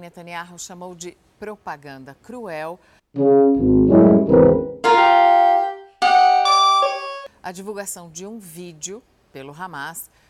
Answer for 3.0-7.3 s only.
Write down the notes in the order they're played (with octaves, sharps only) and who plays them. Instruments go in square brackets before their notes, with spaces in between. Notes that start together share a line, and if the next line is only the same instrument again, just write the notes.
[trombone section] C#3
G#1
F#2 A2 G3 G#3 C#4 E4
G#1 E2 C#3 C4 A#4 B4
[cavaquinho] F4 A#4 F5
[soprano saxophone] G4
[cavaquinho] G4 D#5 [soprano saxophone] F#5
[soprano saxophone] D6
C#5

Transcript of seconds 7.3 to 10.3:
a divulgação de um vídeo pelo Hamas